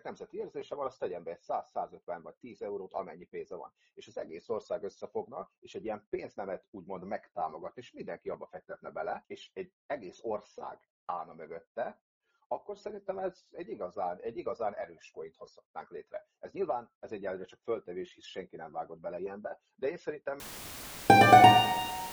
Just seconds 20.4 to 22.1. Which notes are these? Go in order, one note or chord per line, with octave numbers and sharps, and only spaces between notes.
G5
D5
F#5
A#5